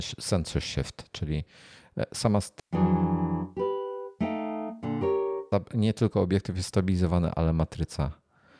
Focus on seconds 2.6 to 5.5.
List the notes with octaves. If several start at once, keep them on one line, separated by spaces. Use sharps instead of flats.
F2 E3 F#3 D4 G#4
G4 B4
A3 D#4 F5 G5
A#2 D3 A4
G4 A#4 C#5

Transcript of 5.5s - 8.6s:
nie tylko obiektyw jest stabilizowany, ale matryca,